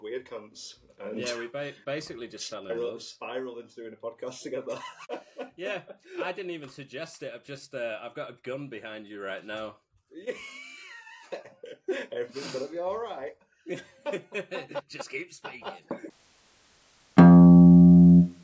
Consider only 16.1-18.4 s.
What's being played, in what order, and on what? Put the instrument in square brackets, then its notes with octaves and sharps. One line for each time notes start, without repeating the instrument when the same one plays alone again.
[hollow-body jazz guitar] F2